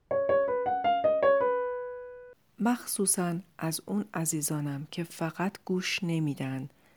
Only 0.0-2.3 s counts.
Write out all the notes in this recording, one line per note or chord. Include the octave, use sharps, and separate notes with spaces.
C#5
C#5
B4
F#5
F5
D#5
C#5
B4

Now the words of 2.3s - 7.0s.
مخصوصا از اون عزیزانم که فقط گوش نمیدن